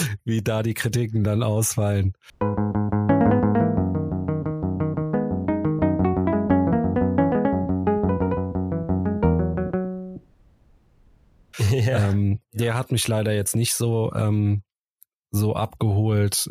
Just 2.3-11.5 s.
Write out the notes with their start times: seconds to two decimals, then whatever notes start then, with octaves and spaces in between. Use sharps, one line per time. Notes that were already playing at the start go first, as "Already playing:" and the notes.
2.41 G#2 B4
2.57 G#2
2.75 G#2
2.92 G#2
3.09 E3 C#4
3.21 G#2 A#3
3.31 B3
3.43 G#2
3.55 A#3
3.60 E3
3.77 F#2
3.95 D#3
4.12 F#2
4.28 D#3
4.46 D#3
4.63 F#2
4.80 D#3
4.97 D#3
5.13 G#3 B3
5.31 F#2
5.48 G#3 D#4
5.65 D#3
5.82 F#2 D#4
5.99 F#2
6.05 F#4
6.17 F#2
6.27 E4
6.33 G#3
6.50 F#2 C#4
6.67 E3
6.73 A#3
6.84 F#2
6.96 B3
7.01 F#2
7.18 E3 C#4
7.32 G#3 B3
7.45 C#4
7.53 F#2
7.69 F#2
7.87 G#3 G#4
8.03 F#2
8.09 B4
8.20 F#2 A#4
8.31 B4
8.37 F#2
8.55 F#2
8.72 E3
8.89 F#2
9.06 G#3
9.23 E2 A#4
9.39 F#3
9.57 F#3
9.73 F#3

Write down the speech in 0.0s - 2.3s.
wie da die Kritiken dann ausfallen.